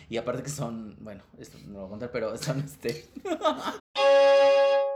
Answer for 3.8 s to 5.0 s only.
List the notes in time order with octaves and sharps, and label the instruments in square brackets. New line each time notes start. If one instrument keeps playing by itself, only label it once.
[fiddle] G#4 C#5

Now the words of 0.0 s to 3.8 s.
y aparte que son, bueno, esto no lo voy a contar, pero son este,